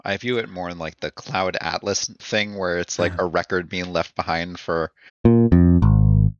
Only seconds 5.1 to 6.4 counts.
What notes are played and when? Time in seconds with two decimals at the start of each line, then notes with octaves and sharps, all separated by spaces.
5.25 A#2
5.52 F2
5.82 G#1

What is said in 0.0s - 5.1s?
I view it more in like the Cloud Atlas thing, where it's like a record being left behind for